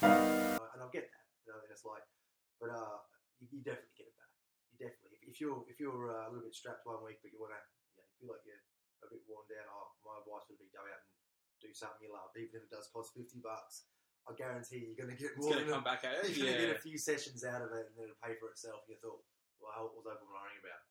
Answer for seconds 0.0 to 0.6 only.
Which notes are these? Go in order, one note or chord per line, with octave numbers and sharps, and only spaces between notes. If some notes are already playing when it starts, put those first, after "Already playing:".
D#3 G3 B3 D#4 F5